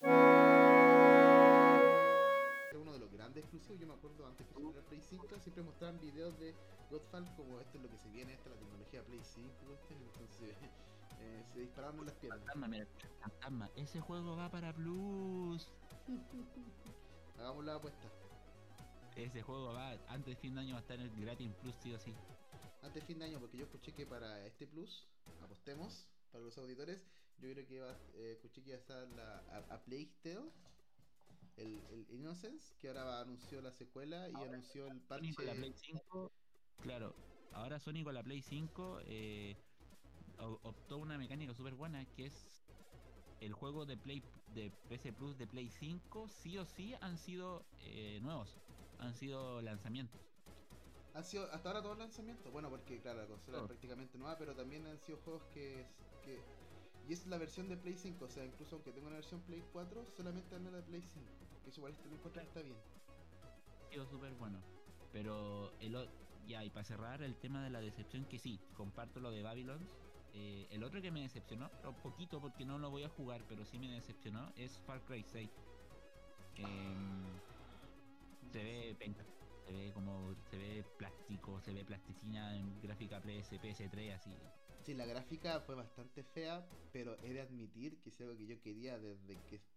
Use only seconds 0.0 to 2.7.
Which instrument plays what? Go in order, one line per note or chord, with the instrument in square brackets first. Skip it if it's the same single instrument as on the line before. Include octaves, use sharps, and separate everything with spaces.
[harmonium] E3 B3 C#4 [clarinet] C#5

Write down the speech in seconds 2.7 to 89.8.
era uno de los grandes exclusivos. Yo me acuerdo antes que saliera Play 5 siempre mostraban videos de Godfall como esto es lo que se viene, esta es la tecnología Play 5, ¿viste? entonces eh, se dispararon en las piernas. Fantasma, mira, fantasma. Ese juego va para Plus. Hagamos la apuesta. Ese juego va, antes de fin de año va a estar en el gratis Plus, sí o sí. antes de fin de año, porque yo escuché que para este plus, apostemos, para los auditores, yo creo que va, eh, escuché que iba a estar la, a, a Plague Tale, el, el Innocence, que ahora anunció la secuela y anunció el Sony parche. con la Play 5, claro, ahora Sony con la Play 5 eh, optó una mecánica súper buena que es el juego de Play de PC Plus de Play 5 sí o sí han sido eh, nuevos, han sido lanzamientos. Han sido hasta ahora todos lanzamientos. Bueno, porque claro, la consola es prácticamente nueva, pero también han sido juegos que, que. Y es la versión de Play 5, o sea, incluso aunque tenga una versión Play 4, solamente anda la Play 5. Que igual me encuentro que está bien. Sido súper bueno. Pero el ya y para cerrar el tema de la decepción que sí, comparto lo de Babylon. eh, el otro que me decepcionó, pero poquito porque no lo voy a jugar, pero sí me decepcionó, es Far Cry 6. Em, se ve penca, se ve como, se ve plástico, se ve plasticina en gráfica PS, PS3 así. Sí, la gráfica fue bastante fea, pero he de admitir que es algo que yo quería desde que